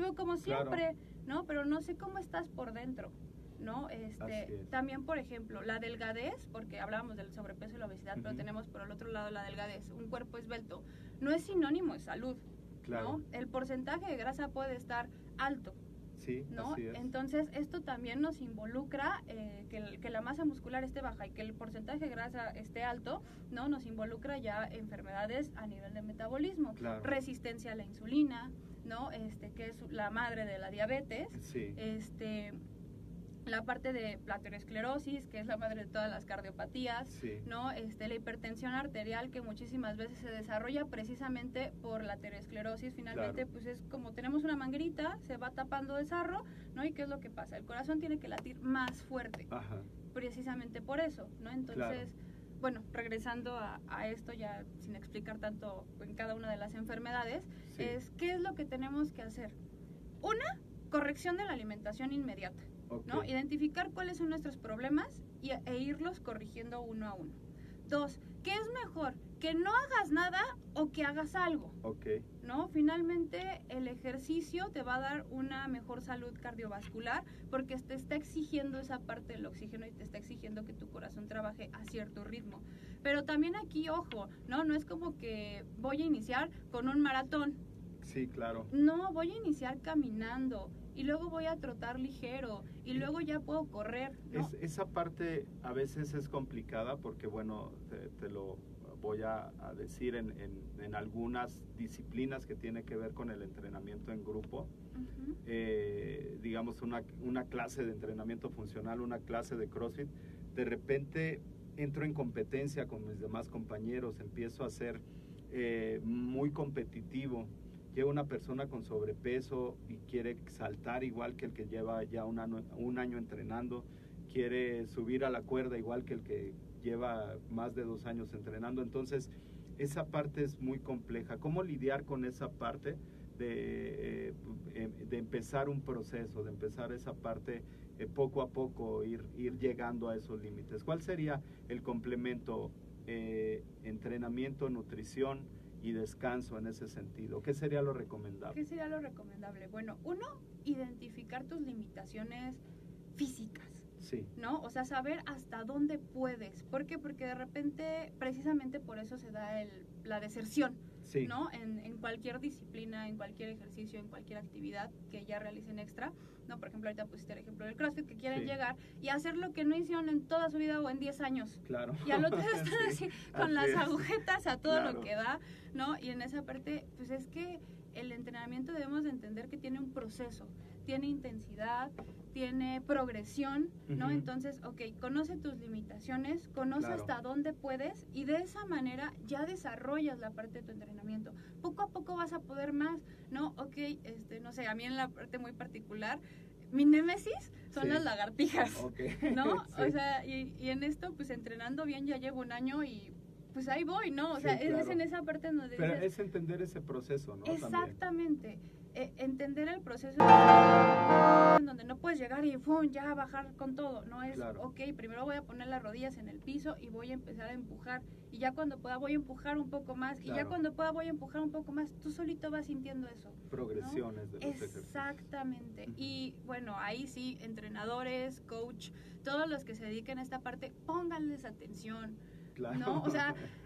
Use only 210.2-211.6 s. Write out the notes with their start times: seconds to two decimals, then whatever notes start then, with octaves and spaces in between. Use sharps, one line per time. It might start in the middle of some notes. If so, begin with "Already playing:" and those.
Already playing: A2 F3 A#3 G#5 A#5
210.28 G5 A5
210.48 F5 G5
211.08 F3 A#3 D#4